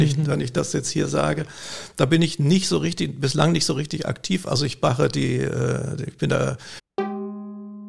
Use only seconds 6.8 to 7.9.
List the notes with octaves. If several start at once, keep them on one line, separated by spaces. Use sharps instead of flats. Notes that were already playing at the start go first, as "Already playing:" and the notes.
G#3 G4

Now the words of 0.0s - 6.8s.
ich, wenn ich das jetzt hier sage. Da bin ich nicht so richtig, bislang nicht so richtig aktiv. Also ich mache die, äh, ich bin da,